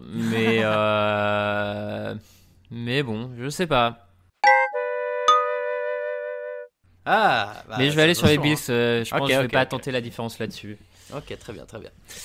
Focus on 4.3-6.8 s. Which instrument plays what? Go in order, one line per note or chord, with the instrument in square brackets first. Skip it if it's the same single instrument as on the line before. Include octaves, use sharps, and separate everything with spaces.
[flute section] C5 A#5 G6 [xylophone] G#5 B6
[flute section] B4 D5
[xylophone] D#6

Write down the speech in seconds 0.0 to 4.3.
Mais euh, mais bon, je sais pas.